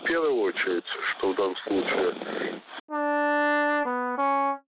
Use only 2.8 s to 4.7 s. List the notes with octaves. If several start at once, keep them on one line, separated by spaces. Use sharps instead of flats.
D4
B3
C#4